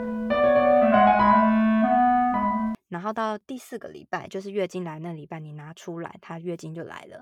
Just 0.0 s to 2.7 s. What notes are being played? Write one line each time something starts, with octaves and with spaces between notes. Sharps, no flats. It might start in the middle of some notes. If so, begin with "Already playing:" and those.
Already playing: A3 B4
B3 D5
C#5
D5
A3 E5
G#3 F#5
G#5
G#3
B5
A3
B3
G#3 B5
A3